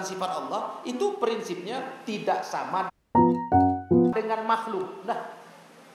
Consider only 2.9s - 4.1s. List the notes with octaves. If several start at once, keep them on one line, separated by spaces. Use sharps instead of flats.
F3 B3 A#5
F#2 F#5
F3 B3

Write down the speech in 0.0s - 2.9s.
sifat Allah itu prinsipnya tidak sama